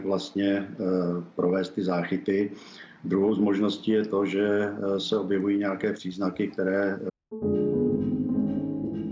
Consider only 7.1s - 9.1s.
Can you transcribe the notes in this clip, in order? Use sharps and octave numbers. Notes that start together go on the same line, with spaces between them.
A3
G1 F2 D3 G#3
A3
B3
A1 G#2 D#3 C4
C4
C4
G#1 G#2 D#3 C#4
A1 A2 E3